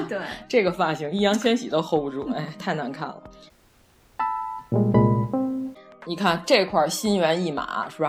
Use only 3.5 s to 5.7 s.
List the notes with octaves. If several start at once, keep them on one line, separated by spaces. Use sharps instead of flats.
A5 B5 E6
A#2 G3 G#3
C2 A#2 G#3 B5
C4